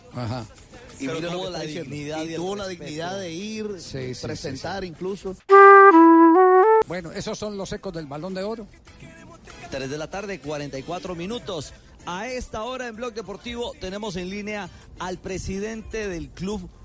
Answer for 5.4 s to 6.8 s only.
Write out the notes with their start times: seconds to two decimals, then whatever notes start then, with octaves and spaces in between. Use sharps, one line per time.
5.50 G4
5.92 E4
6.35 F#4
6.63 A4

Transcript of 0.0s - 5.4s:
Ajá. Y tuvo la dignidad y tuvo la dignidad de ir, Sí, sí, presentar incluso.